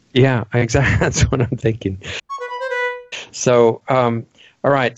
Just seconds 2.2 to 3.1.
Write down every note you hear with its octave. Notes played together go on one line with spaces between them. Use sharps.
C#6
B4
B5
C5
B4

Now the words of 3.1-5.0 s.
So, um, all right.